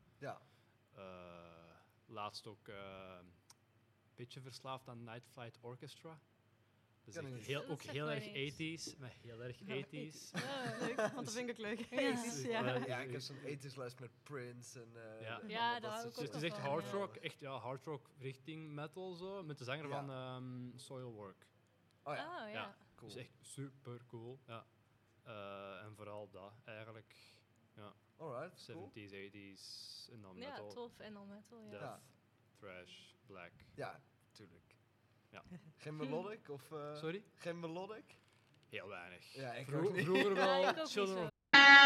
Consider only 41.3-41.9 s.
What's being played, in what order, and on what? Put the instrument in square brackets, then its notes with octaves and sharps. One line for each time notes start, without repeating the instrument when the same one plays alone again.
[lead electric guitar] C#4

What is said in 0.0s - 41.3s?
Ja. Eh, laatst ook beetje verslaafd aan Night Flight Orchestra. Dat is Ken ik echt niet. heel, ook heel erg niks. 80s, maar heel erg 80s. Ja. Leuk, want dat vind ik leuk. Ja. Dus, ja. Ja. Ja, ik heb zo'n ethislijst met Prince en... eh, Ja. Ja, dat ook shit. Het is echt hard ja. rock, echt ja, hard rock richting metal zo, met de zanger Ja. van ehm, Soilwork. Oh ja, Oh, ja. Ja. cool. Dus echt super cool. Ja. Eh, en vooral dat, eigenlijk Alright, cool. 70s, 80s en dan Ja, metal. tof. En dan metal, ja. Death, Ja. Thrash, black. Ja, tuurlijk. Ja. Geen melodic of... eh, Sorry? Geen melodic? Heel weinig. Ja, ik Vro- ook niet. Vroeger Ja, wel ik ook niet Children zo.